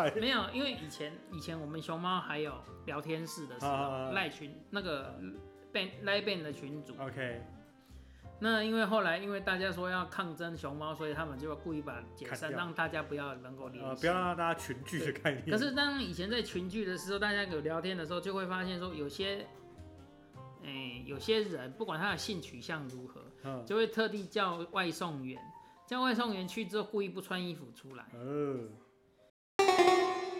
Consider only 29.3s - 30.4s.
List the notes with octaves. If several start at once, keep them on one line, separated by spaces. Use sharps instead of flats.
G4
F#4
F4
F#4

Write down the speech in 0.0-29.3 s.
没有，因为以前以前我们熊猫还有聊天室的时候，啊赖群那个 ban 赖 ban 的群主，OK，那因为后来因为大家说要抗争熊猫，所以他们就故意把解散，让大家不要能够联呃，系。不要让大家群聚的概念。可是当以前在群聚的时候，大家有聊天的时候，就会发现说有些，哎、有些人不管他的性取向如何，嗯，就会特地叫外送员，叫外送员去之后故意不穿衣服出来。嗯，